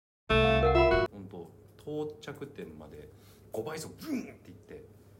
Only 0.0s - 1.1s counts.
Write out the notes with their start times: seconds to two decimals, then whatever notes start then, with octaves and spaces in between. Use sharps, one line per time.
0.30 C2 A3
0.44 F5
0.63 A#4 F5 F#5
0.75 F4 E5 F#5 B5
0.91 F2 G#2 F#4